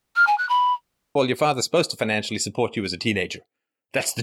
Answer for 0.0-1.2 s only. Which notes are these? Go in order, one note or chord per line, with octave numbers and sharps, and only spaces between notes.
F6
G#5
F#6
B5